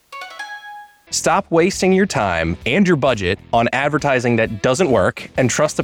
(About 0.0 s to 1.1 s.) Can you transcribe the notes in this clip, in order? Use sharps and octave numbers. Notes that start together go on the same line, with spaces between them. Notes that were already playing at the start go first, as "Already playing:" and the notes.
C#5
F#5
E5
G#5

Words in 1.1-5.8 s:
Stop wasting your time and your budget on advertising that doesn't work and trust the